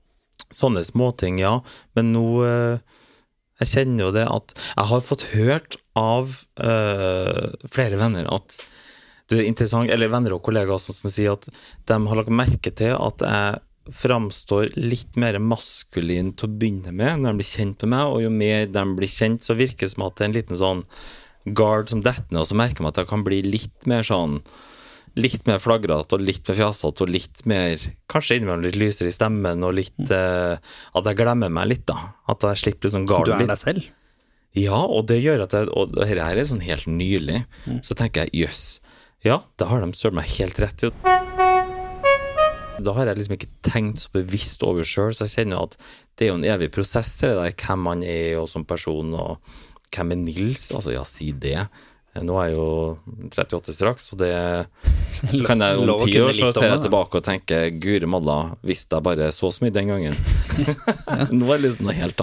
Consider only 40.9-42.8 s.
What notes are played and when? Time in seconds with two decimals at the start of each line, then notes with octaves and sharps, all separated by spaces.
41.05 F#4
41.38 F#4
42.04 C#5
42.37 D#5